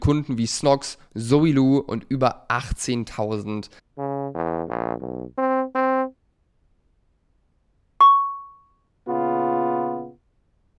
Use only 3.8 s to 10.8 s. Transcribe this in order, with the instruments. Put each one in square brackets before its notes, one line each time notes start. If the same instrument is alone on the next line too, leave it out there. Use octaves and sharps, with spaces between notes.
[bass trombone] C#3
E2
A#1
B1
C4
C4
[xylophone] C#6
[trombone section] A#2 C#3 B3 F4